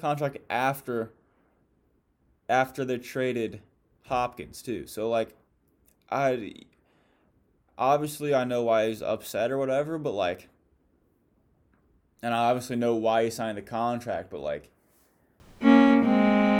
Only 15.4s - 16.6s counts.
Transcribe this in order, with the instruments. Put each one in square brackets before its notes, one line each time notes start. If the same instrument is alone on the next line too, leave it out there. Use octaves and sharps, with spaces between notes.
[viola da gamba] A#3 C#4
G#3 C4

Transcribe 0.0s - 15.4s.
contract after after they traded Hopkins too. So like I obviously I know why he's upset or whatever, but like and I obviously know why he signed the contract, but like